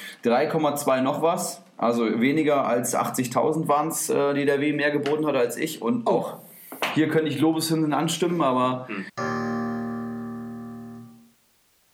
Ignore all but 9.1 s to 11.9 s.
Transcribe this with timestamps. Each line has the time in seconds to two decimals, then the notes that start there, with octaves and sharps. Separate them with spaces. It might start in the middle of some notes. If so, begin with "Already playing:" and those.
9.18 D#2 A#2